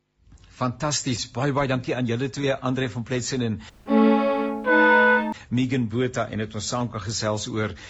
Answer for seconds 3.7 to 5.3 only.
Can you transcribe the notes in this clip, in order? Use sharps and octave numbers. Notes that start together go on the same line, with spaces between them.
A3 C#4
A3 D#4 B4 A5